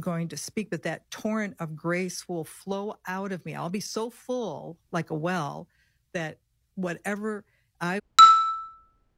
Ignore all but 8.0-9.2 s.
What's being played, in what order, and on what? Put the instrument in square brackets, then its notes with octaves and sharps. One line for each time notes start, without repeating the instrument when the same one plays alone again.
[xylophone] E6